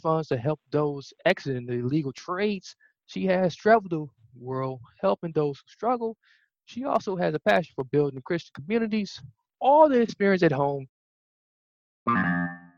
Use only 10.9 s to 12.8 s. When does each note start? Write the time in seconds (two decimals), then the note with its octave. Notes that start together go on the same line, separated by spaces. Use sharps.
12.07 A#2
12.15 F#2
12.24 F2